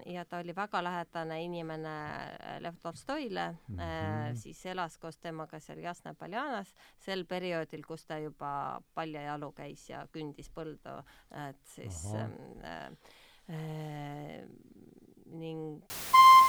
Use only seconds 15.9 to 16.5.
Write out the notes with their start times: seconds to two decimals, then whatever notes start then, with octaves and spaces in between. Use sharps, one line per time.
16.14 C6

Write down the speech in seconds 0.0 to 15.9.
ja ta oli väga lähedane inimene Lev Tolstoile mm, -hmm. äh, siis elas koos temaga seal Jasna Paljanas sel perioodil, kus ta juba paljajalu käis ja kündis põldu, et siis Ahah. ähm, äh, Äh, ning